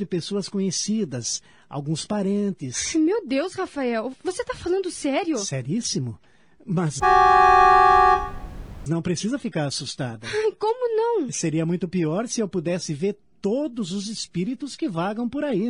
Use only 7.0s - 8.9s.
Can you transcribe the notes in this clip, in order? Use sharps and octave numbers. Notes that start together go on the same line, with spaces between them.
F#4 G4 G#5